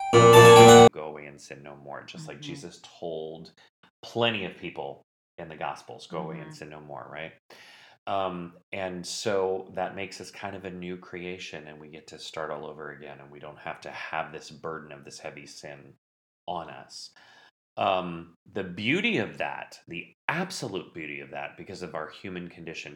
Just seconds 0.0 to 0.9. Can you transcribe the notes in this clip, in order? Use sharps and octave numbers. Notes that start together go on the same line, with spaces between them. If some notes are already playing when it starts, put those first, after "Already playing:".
Already playing: G5
A#2
A#2 A5
G#5
A#2 G5
F#5